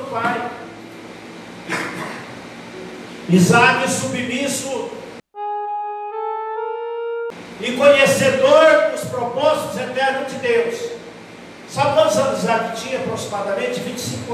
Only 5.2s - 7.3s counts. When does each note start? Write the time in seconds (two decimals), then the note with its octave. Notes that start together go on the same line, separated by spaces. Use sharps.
5.36 G#4
5.67 G#4
6.12 A4
6.56 A#4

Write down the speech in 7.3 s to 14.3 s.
e conhecedor dos propósitos eternos de Deus. Sabe quantos anos Isaac tinha aproximadamente? 25